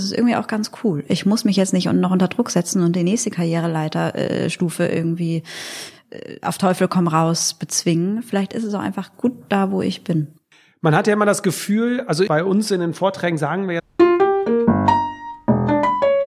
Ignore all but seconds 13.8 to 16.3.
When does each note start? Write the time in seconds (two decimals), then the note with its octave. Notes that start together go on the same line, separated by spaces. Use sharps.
13.99 F4
14.20 G4
14.46 A#3
14.67 G1
14.88 A#5
15.48 E1
15.68 D4
15.83 B5
16.02 C#5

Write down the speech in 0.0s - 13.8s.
es irgendwie auch ganz cool. Ich muss mich jetzt nicht noch unter Druck setzen und die nächste Karriereleiterstufe äh, irgendwie äh, auf Teufel komm raus bezwingen. Vielleicht ist es auch einfach gut da, wo ich bin. Man hat ja immer das Gefühl, also bei uns in den Vorträgen sagen wir ja,